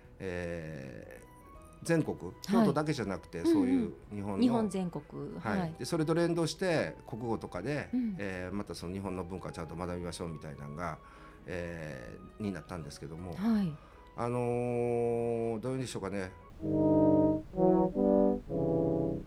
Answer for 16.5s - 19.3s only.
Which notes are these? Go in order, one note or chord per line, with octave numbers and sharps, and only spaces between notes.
G2 D3 D#4
E3 F#3
G3 B3 D4
C2 G2 C#3 E3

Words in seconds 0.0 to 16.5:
えー、全国京都だけじゃなくて、はい、そういう日本の、日本全国、はい、はい、でそれと連動して国語とかで、うん、えー、またその日本の文化をちゃんと学びましょうみたいなのが、えー、になったんですけども。はいあのー、どういうんでしょうかね。